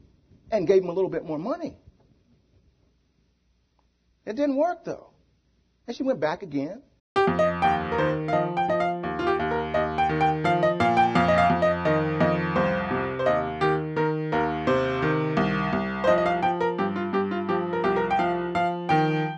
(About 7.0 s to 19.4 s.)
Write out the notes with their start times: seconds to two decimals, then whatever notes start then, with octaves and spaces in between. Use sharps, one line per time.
7.16 G4
7.27 F2
7.39 D#5
7.62 D#2 G5
7.92 A#4
7.98 D#3 C5
8.28 F5
8.33 F3 D#5
8.57 G5
8.68 F3 D#5
8.80 F5
9.03 D#2
9.19 F4
9.27 G4
9.39 D#2
9.51 A#4
9.74 D#2 D#5
9.98 G5
10.09 D#3
10.21 G5
10.44 F3 F5
10.63 D#5
10.80 A#2 F5
10.97 G5
11.15 F2 F5
11.28 D#5
11.38 F5
11.50 F2
11.62 D#5
11.85 D#3 D#5
12.20 F2 D#5
12.56 C2 C5
12.91 C3
13.19 C5
13.26 D#2 D#5
13.61 D#3 G4
13.96 D#3 A#4
14.32 D#2 A#4
14.67 C3 C5
15.02 D#3
15.37 C2
15.73 C2
16.04 C5
16.07 F3 D#5
16.18 D#5
16.26 F5
16.43 F3 G5
16.61 A#4
16.78 G2 G4
16.96 F4
17.13 G2 G4
17.31 F4
17.49 F3 G4
17.73 A#4
17.84 C2 G4
17.96 A#4
18.11 G5
18.19 F3 F5
18.55 F3 F5
18.89 D#3 G5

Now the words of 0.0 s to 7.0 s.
and gave him a little bit more money. It didn't work though. And she went back again